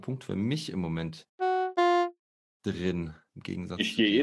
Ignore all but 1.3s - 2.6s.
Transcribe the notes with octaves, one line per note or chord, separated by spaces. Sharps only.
F#4
F4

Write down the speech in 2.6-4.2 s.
drin, im Gegensatz. Ich gehe eh